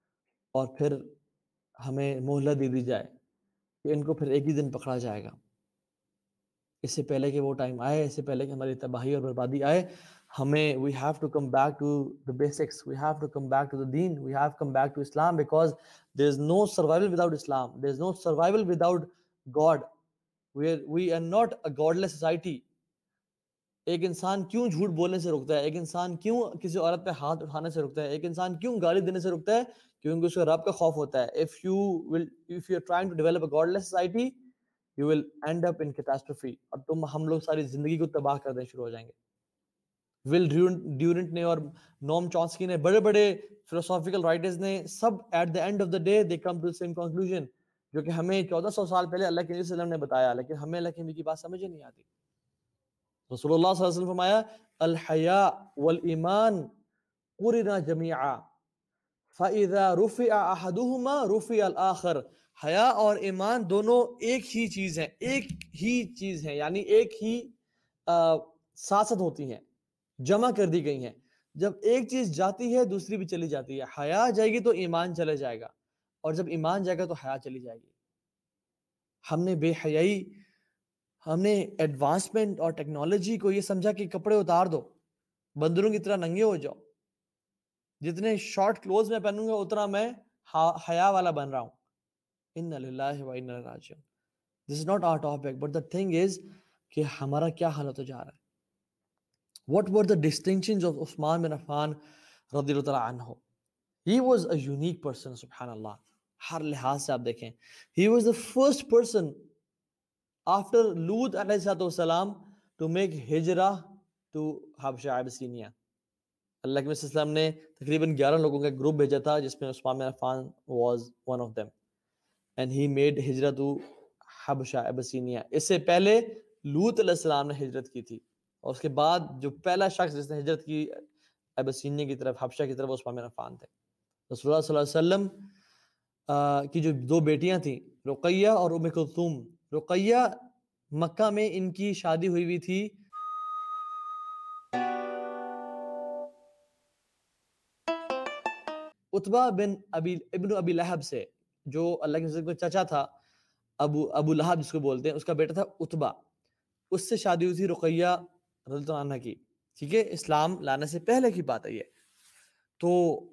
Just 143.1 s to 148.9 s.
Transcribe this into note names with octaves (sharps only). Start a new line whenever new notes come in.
D#6
B3 D4 F#4 G4
E4
C4
D5
A5
D#4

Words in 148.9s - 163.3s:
اتبا بن ابی، ابن ابی لہب سے، جو اللہ کے کو چچا تھا، ابو ابو لہب جس کو بولتے ہیں، اس کا بیٹا تھا اتبا اس سے شادی ہوئی تھی رقیہ رضی اللہ عنہ کی۔ ٹھیک ہے، اسلام لانے سے پہلے کی بات ہے یہ۔ تو،